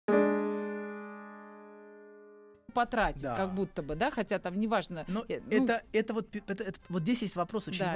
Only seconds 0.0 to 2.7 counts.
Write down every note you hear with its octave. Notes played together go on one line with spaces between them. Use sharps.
G#3 D4